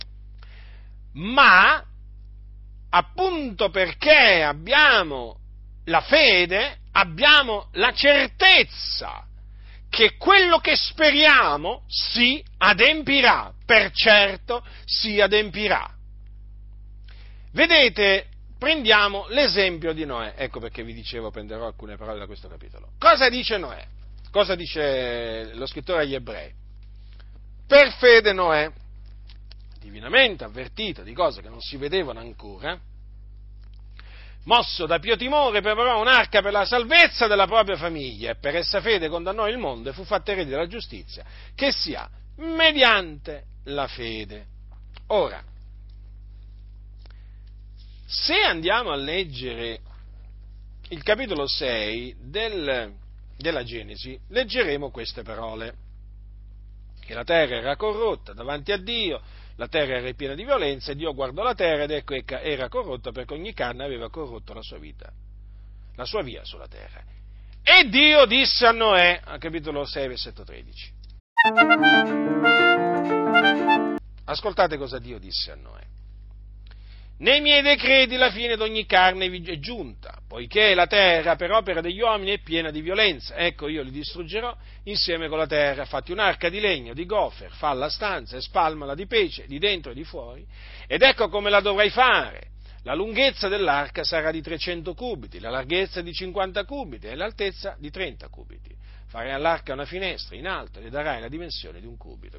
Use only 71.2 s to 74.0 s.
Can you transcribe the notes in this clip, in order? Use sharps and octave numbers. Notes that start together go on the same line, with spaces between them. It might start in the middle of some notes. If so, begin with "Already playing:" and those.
A#5
A3 A5
F5
D#4
F5
D3 G5
A3
D4
D#3
A#3 F5
F4
F3
D4
A4
A3
F5
D4 G5
F4
A5
A3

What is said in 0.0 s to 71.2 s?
Ma, appunto perché abbiamo la fede, abbiamo la certezza che quello che speriamo si adempirà, per certo si adempirà. Vedete, prendiamo l'esempio di Noè, ecco perché vi dicevo prenderò alcune parole da questo capitolo. Cosa dice Noè? Cosa dice lo scrittore agli ebrei? Per fede Noè, divinamente avvertito di cose che non si vedevano ancora, mosso da pio timore, preparò un'arca per la salvezza della propria famiglia e per essa fede condannò il mondo e fu fatta erede della giustizia che si ha mediante la fede. Ora, se andiamo a leggere il capitolo 6 del, della Genesi, leggeremo queste parole. Che la terra era corrotta davanti a Dio, la terra era piena di violenza e Dio guardò la terra ed ecco era corrotta perché ogni carne aveva corrotto la sua vita, la sua via sulla terra. E Dio disse a Noè, capitolo 6, versetto 13,